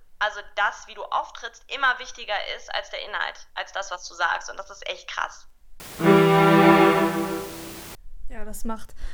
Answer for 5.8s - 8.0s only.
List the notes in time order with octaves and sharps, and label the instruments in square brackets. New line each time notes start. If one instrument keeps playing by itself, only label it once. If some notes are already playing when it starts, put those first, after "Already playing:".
[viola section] E3 G3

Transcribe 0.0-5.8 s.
also das, wie du auftrittst, immer wichtiger ist als der Inhalt, als das, was du sagst. Und das ist echt krass.